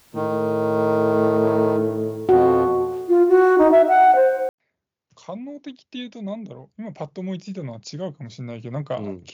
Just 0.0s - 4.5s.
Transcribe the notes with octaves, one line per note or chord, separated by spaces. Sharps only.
A2 D#3
F2 B2 F#4
F4
F#4
D#4
E5
F#5
C5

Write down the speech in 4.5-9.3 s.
官能的っていうとなんだろう？今パッと思いついたのは違うかもしれないけど、なんかうん。